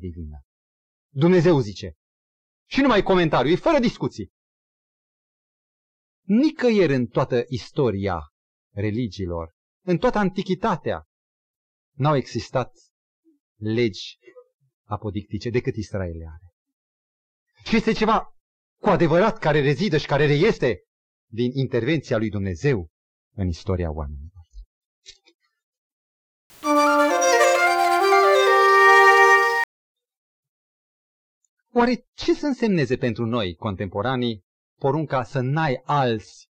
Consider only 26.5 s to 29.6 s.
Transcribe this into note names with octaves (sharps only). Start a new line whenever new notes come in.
D4 D6
D6
F6
D5
F4 C5
C5
A#4
D5
C5
F5
G5
G5
F5
G5
G4 G5
F5
D5
C5
A#4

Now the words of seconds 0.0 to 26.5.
divină. Dumnezeu zice. Și numai comentariu, e fără discuții. Nicăieri în toată istoria religiilor, în toată antichitatea, n-au existat legi apodictice decât Israel are. Și este ceva cu adevărat care rezidă și care reiese din intervenția lui Dumnezeu în istoria oamenilor.